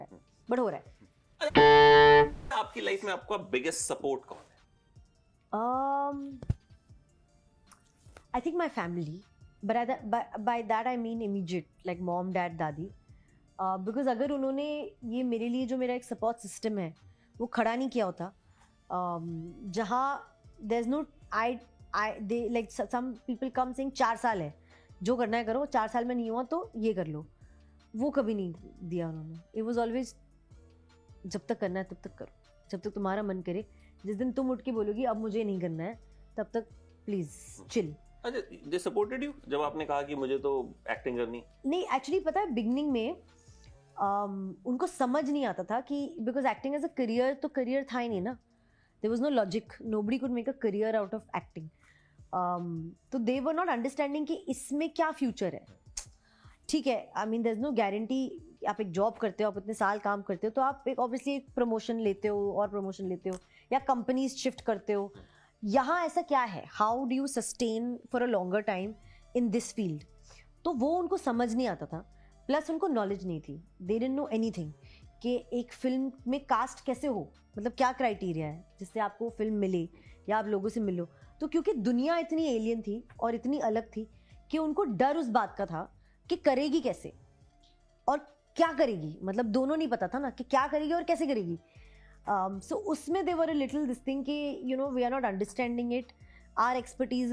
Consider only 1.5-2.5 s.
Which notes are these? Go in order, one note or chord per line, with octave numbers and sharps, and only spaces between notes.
D3 A4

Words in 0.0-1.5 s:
है बट हो रहा है। अरे